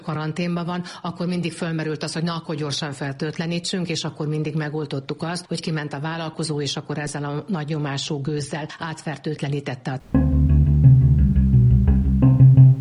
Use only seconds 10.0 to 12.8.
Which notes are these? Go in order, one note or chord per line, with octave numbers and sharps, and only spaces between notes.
D2 C4
D2
D2
D2
C3
D2
C2
C2
B2
C2
C2
C2
C3 C4
C3
C3